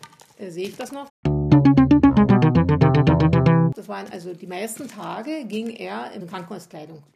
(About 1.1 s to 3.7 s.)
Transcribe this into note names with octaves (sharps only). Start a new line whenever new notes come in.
D2
C#3 D4
C#4
D#2 C4
D4
C2 C#4
G#3
B2 G3
D#3
F2 E3
D3
C3 D#3
D3
E2 D#3
D#3
C3 E3
E3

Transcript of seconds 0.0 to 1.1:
äh, sehe ich das noch.